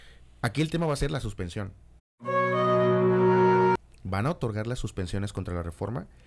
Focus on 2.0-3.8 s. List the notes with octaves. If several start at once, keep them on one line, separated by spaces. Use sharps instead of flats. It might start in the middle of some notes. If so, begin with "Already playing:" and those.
B2 F#3 C#5
D#5
A#4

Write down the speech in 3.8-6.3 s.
¿Van a otorgar las suspensiones contra la reforma?